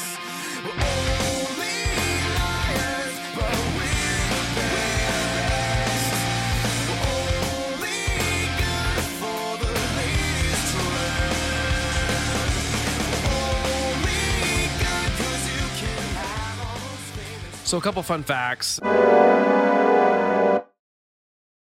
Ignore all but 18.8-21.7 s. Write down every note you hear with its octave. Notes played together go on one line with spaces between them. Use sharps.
F#2 G3 G#3 A#3 B3 B4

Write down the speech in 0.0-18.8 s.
So, a couple fun facts.